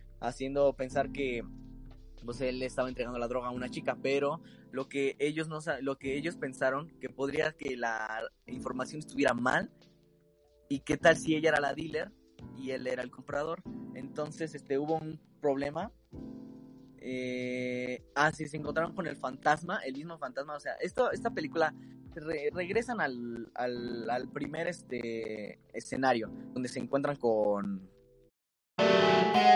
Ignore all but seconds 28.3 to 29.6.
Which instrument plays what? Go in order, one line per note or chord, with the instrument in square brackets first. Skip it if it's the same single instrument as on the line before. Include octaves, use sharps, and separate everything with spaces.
[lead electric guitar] F#3 A3 [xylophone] G4 A#4 D5
[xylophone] G#5 B6
[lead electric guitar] G#3 [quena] F#5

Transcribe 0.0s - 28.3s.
haciendo pensar que pues él le estaba entregando la droga a una chica, pero lo que ellos no lo que ellos pensaron que podría que la información estuviera mal y qué tal si ella era la dealer y él era el comprador. Entonces, este, hubo un problema. Eh, ah, sí, se encontraron con el fantasma, el mismo fantasma. O sea, esto, esta película re- regresan al, al, primer este, escenario, donde se encuentran con,